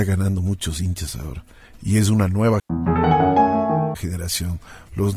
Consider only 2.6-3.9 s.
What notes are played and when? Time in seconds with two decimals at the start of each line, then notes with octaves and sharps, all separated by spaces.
2.69 E2
2.86 E2 G#4
2.96 A4
3.03 D#3 F#5
3.11 G#5
3.20 F#2 F#5
3.36 A3 G#5
3.53 A3
3.69 D#3